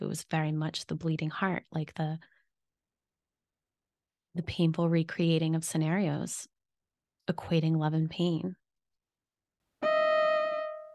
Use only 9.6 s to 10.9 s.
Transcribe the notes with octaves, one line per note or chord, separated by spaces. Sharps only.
D#5 E5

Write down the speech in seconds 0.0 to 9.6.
It was very much the bleeding heart, like the the painful recreating of scenarios, equating love and pain.